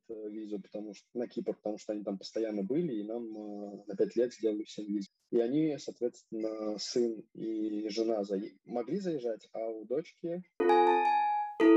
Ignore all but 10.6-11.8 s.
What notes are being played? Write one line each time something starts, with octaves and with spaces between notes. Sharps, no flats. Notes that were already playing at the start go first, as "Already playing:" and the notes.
Already playing: C4 F4 A4
G#5
A5
G#5
E4 A4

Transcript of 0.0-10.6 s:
э, визу, потому что на Кипр, потому что они там постоянно были, и нам э, на 5 лет сделали всем визу. И они, соответственно, сын и жена за... могли заезжать, а у дочки